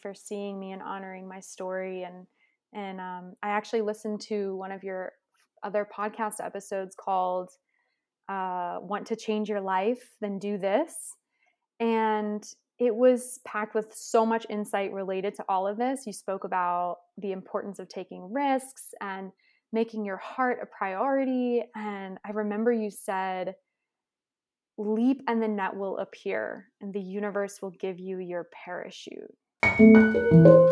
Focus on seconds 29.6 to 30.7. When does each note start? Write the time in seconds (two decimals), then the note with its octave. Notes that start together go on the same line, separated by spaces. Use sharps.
29.63 C#7
29.79 A3
29.95 F#6
30.14 A#4
30.31 E3
30.45 C5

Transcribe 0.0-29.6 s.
for seeing me and honoring my story. And, and um, I actually listened to one of your other podcast episodes called uh, Want to Change Your Life? Then Do This. And it was packed with so much insight related to all of this. You spoke about the importance of taking risks and making your heart a priority. And I remember you said, leap and the net will appear and the universe will give you your parachute.